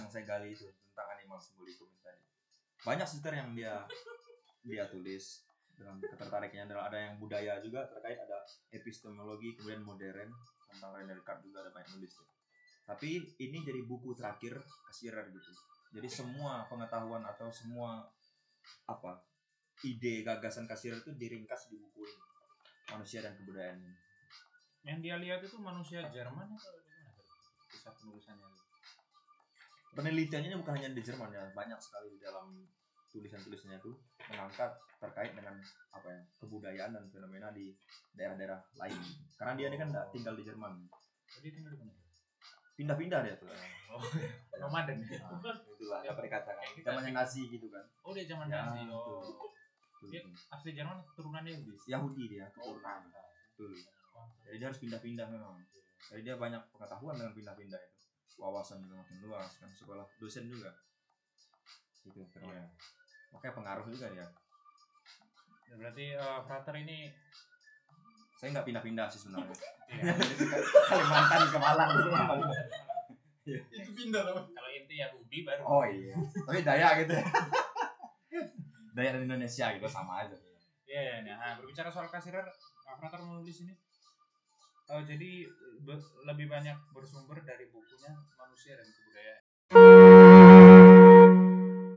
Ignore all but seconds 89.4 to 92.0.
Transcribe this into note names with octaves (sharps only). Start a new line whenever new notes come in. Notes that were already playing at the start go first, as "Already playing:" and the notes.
F#3 A#4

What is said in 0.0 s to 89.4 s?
yang saya gali itu tentang animal simbolikum tadi. Banyak sister yang dia dia tulis dengan ketertarikannya adalah ada yang budaya juga terkait ada epistemologi kemudian modern tentang Rene Descartes juga ada banyak nulis ya. Tapi ini jadi buku terakhir kasirar gitu. Jadi semua pengetahuan atau semua apa ide gagasan kasirar itu diringkas di buku ini manusia dan kebudayaan yang dia lihat itu manusia Jerman atau gimana kisah penulisannya penelitiannya bukan hanya di Jerman ya banyak sekali di dalam tulisan-tulisannya itu mengangkat terkait dengan apa ya kebudayaan dan fenomena di daerah-daerah lain karena dia ini kan nggak tinggal di Jerman Jadi tinggal di mana? pindah-pindah dia tuh Oh, nomaden. nah, itulah Ya, apa dikatakan zamannya Nazi gitu kan Oh, dia zaman Ya, Nazi. Oh. Betul. Dia asli Jerman turunan Yahudi. Yahudi dia Oh, keturunan. Mantap. betul. Jadi dia harus pindah-pindah memang. Jadi dia banyak pengetahuan dengan pindah-pindah itu. Wawasan juga makin luas kan. Sekolah dosen juga. Itu ternyata makanya pengaruh juga dia. Ya, berarti eh, Frater ini saya nggak pindah-pindah sih sebenarnya. Iya, Kalimantan ke Malang. Itu pindah loh kalau inti Yahudi baru. oh iya. Tapi Daya gitu ya dan Indonesia gitu sama aja Iya, iya. Nah, berbicara soal kasirer, Frater menulis ini. Oh, jadi be- lebih banyak bersumber dari bukunya manusia dan kebudayaan.